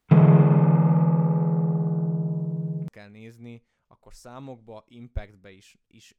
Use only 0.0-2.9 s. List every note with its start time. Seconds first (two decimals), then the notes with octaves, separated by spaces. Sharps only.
0.11 D3 E3 G#3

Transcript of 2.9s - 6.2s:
kell nézni, akkor számokba, impactbe is, is